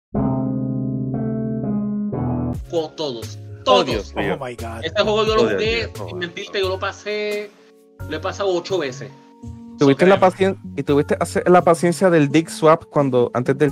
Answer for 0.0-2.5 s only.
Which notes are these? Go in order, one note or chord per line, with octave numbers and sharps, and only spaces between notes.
D2 C3 G#3
A3
G#3
E2 B2 D3
D3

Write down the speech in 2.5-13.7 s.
todos. Todos. Dios. Oh my god. este juego yo lo jugué. Oh, sin mentirte, yo lo pasé, lo he pasado ocho veces. tuviste So, la paciencia y tuviste hacer la paciencia del dig swap cuando antes del